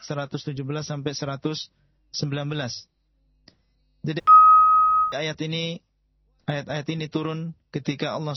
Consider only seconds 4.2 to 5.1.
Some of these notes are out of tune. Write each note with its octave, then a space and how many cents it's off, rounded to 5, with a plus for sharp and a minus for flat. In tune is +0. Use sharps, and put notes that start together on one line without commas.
D#6 +25